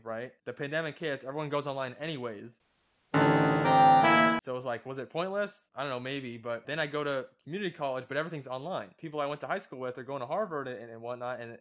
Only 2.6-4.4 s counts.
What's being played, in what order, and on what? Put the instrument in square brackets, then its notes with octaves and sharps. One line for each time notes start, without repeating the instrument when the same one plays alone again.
[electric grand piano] A1 D3 [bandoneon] D#3 [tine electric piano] C#4
[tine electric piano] C4 [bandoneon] G5 A#5 D6
[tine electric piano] A#3 [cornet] E4 [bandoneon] G#5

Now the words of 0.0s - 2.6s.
right? The pandemic hits, everyone goes online anyways.